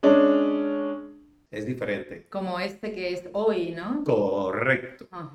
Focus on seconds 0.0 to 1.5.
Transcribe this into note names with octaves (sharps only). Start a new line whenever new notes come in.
G#3 C#4 D4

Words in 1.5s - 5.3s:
Es diferente. Como este que es hoy, ¿no? Correcto.